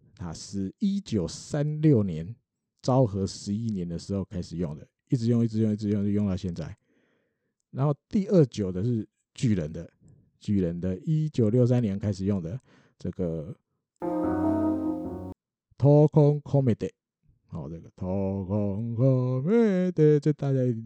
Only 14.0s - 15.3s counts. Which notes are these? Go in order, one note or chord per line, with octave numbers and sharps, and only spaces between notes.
F3 D#4
F#2
A3
C4
F3
F#2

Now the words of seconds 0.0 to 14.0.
它是一九三六年昭和十一年的时候开始用的，一直用，一直用，一直用，就用到现在。然后第二久的是巨人的，巨人的一九六三年开始用的这个